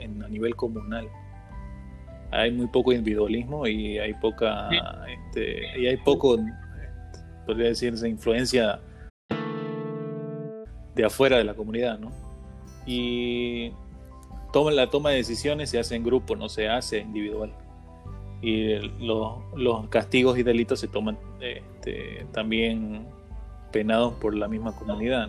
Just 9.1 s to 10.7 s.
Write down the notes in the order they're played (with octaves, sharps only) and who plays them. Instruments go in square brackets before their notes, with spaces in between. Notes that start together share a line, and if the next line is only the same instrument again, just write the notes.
[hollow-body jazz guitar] D3 E3 A#3 [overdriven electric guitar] A3